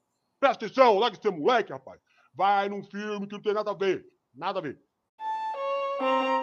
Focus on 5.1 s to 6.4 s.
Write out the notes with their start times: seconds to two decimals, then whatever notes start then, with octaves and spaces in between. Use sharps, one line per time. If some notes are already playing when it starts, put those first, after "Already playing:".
5.21 A5
5.57 C#5
6.00 C4 A#5